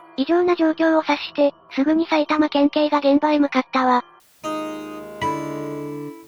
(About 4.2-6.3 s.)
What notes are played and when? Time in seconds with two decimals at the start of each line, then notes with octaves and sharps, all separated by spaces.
4.44 D#2 G#3 D#4 F4
5.22 D3 E4 B5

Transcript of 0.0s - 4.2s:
異常な状況を察して、すぐに埼玉県警が現場へ向かったわ。